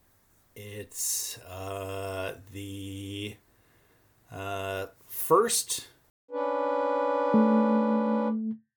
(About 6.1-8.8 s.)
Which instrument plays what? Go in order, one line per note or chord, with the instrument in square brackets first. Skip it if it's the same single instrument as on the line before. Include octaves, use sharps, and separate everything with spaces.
[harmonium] C#4 D4 B4
[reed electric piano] A3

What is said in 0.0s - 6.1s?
it's uh, the uh, first